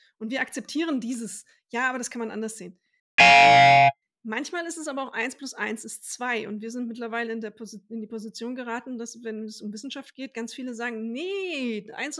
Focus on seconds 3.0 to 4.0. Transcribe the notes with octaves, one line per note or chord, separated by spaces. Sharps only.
F5 G#5